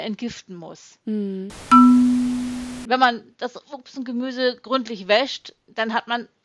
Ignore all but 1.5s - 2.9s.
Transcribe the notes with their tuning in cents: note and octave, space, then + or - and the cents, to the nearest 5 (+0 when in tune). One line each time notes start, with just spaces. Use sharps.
B3 +10 E6 +20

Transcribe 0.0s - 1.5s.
entgiften muss. Mhm.